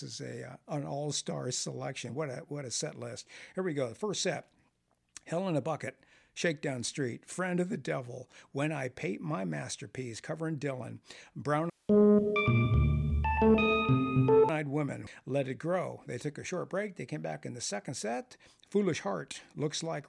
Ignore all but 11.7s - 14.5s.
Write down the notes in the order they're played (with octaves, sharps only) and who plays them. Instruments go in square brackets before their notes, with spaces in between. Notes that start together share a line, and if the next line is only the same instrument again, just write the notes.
[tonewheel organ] G#3
D6
A#2
D2
A5
A3
D#6
C3
A4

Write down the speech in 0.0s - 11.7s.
as a uh, an all star selection. What a what a set list! Here we go. The first set Hell in a Bucket, Shakedown Street, Friend of the Devil, When I Paint My Masterpiece, covering Dylan, Brown